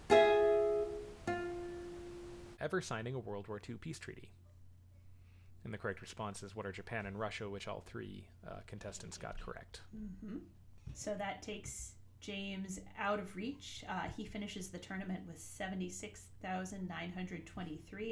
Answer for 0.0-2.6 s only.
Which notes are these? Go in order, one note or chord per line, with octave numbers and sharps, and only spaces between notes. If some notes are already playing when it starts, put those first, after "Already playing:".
F4 G#4 E5
F4